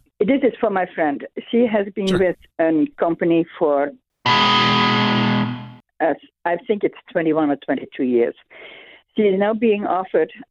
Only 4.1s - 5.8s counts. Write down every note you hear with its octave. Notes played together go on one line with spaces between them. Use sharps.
B2 G#3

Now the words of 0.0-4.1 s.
this is for my friend. She has been sure. with a company for,